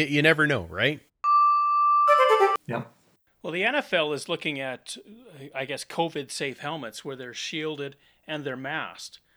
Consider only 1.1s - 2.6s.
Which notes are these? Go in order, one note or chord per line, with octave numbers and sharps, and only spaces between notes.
D6
D5 E6
C5
A4
G4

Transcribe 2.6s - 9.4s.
Yeah. Well, the NFL is looking at, I guess, COVID safe helmets where they're shielded and they're masked,